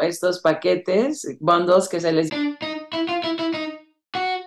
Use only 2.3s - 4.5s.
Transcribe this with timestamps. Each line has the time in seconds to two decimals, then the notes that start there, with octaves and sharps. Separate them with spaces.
2.32 D4
2.62 D#4
2.93 E4
3.09 F4
3.24 E4
3.39 E4
3.54 D#4
4.15 F#4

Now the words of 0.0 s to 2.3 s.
estos paquetes, bundles que se les